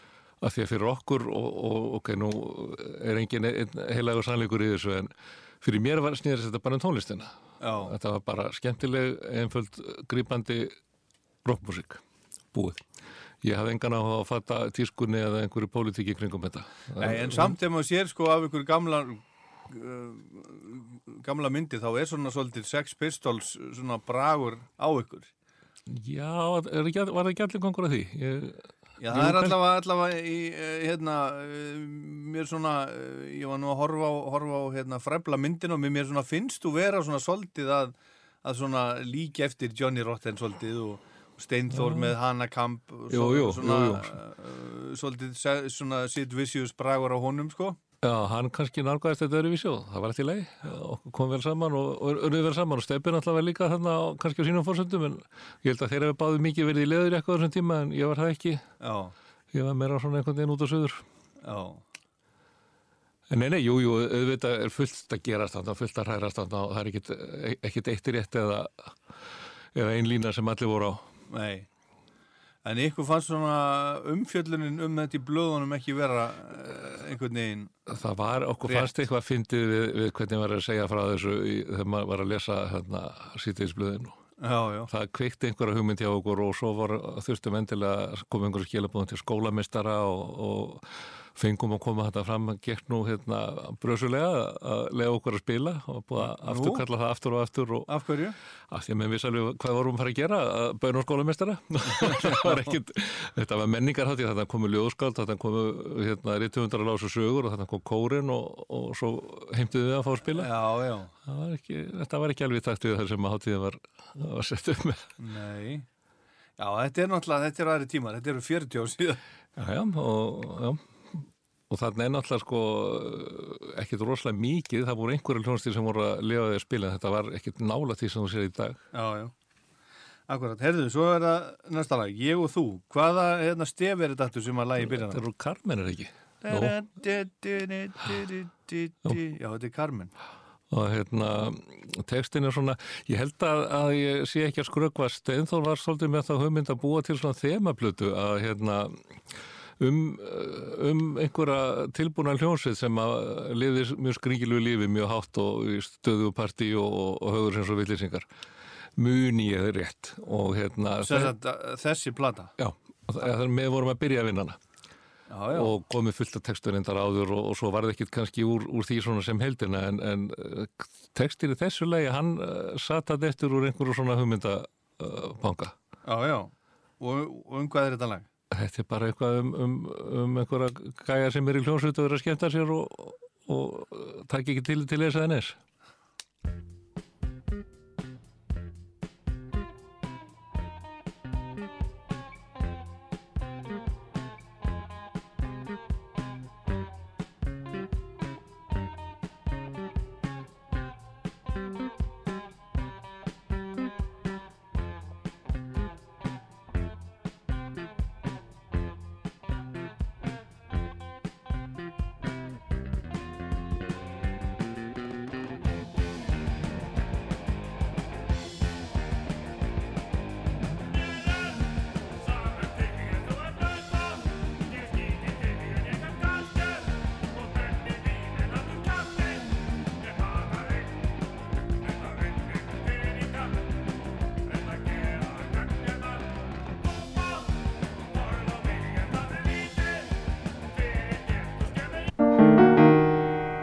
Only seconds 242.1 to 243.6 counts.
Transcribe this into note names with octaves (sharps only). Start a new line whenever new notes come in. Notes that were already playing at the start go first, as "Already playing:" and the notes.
A#3 D4
D#3 A3
A#3 F#4
D#3 A#3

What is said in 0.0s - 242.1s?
Af því að fyrir okkur og, og ok, nú er engin heilagur sannleikur í þessu en fyrir mér var snýðist þetta bara um tónlistina. Já, þetta var bara skemmtileg, einföld, grípandi rockmusík búið. Ég hafði engan á að fatta tískunni eða einhverju pólitíki kringum þetta. Nei, en samt ef maður sér sko af ykkur gamla gamla myndi þá er svona svolítið Sex Pistols svona bragur á ykkur Já, er var það ekki allir kongur að því? Ég, Já, það er allavega, allavega í, eh, hérna, eh, mér svona, eh, ég var nú að horfa á, horfa á hérna, fræbla myndin og mér, svona finnst þú vera svona svolítið að, að svona líka eftir Johnny Rotten svolítið og Steinþór með Hanna Kamp og Jú, jú, svona, jú, eh, svolítið svona Sid Vicious bragur á honum, sko. Já, hann kannski nálgæðist þetta öðru vísjóð. Það var eftir leið. Okkur kom vel saman og, og unnið vel saman og Steppi náttúrulega var líka þarna kannski á sínum fórsöndum en ég held að þeir hefur báðu mikið verið í leður eitthvað á þessum tíma en ég var það ekki. Já, Ég var meira svona einhvern veginn út á söður. já, En nei, nei, jú, jú, auðvitað er fullt að gerast þarna, fullt að hrærast þarna og það er ekkit, ekkit eitt rétt eða, eða ein lína sem allir voru á. nei. En ykkur fannst svona umfjöllunin um þetta í blöðunum ekki vera eh, einhvern veginn, Það var, okkur Rétt. fannst eitthvað fyndið við, við hvernig var að segja frá þessu í, þegar maður var að lesa hérna sítiðisblöðinu. já, já, Það kveikti einhverja hugmynd hjá okkur og svo var, þurftum endilega að koma einhverju skilabúðum til skólamistara og, og fengum að koma þetta fram gekk nú hérna brösulega að lega okkur að spila og búið að afturkalla það aftur og aftur og af hverju? að því að með viss alveg hvað vorum að fara að gera að bæna skólamistara það var ekkit, þetta var menningarhátti þetta komu ljóðskáld, þetta komu hérna, rítuhundar að lása sögur og þetta kom kórin og, og svo heimtuðu við að fá að spila Já, já, var ekki, þetta var ekki alveg takt við það sem að hátíðin var, var sett upp með nei. Já, þetta er náttúrulega, þetta eru aðri tímar, þetta eru 40 ár síðan. Já, já, og, já. Og þarna er náttúrulega sko ekkit rosalega mikið, það voru einhverju hljónstir sem voru að lifa því að spila, þetta var ekkit nála því sem þú sér í dag. Já, já. Akkurat, herðu, svo er það næsta lag, ég og þú. Hvaða hérna, stef er þetta sem að lagi byrjana? Þetta eru Carmen er ekki? Já, þetta er Carmen. Og hérna, textin er svona, ég held að, að ég sé ekki að skrökva Steinþór var svolítið með það hugmynd að búa til svona þemaplötu að hérna um, um einhverja tilbúna hljónsvið sem að liði mjög skringilu lífi, mjög hátt og stöðu partí og, og höfður sem svo villisingar. Muni ég rétt og hérna, sagt, þessi plata. já, og með vorum að byrja að vinna hana Já, já. og komið fullt af texturindar áður og, og svo var það ekkit kannski úr, úr því svona sem heldina en, en eh, textir í þessu lagi hann uh, satt að eftir úr einhverju svona hugmynda uh. Já, já. Og, og um hvað er þetta lag? Þetta er bara eitthvað um, um, um einhverja gæja sem er í hljónsveit og er að skemmta sér og, og, og takk ekki til til þess að